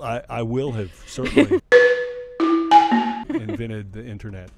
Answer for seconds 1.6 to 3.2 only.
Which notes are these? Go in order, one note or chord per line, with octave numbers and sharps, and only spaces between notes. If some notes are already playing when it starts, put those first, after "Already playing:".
B4
E4
G#5
A#3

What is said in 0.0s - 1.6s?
I, I will have certainly